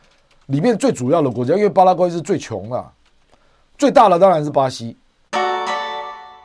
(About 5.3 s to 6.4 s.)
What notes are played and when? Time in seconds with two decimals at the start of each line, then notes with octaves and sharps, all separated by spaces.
5.33 F#4 A4 D5 A#5
5.67 F#4 A4 D5 B5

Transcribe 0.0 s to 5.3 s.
里面最主要的国家，因为巴拉圭是最穷的，最大的当然是巴西。